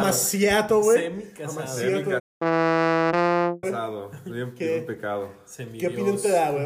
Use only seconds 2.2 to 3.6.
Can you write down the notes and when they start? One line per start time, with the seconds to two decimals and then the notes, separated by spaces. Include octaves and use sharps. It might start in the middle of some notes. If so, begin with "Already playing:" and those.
2.42 E3
3.13 F3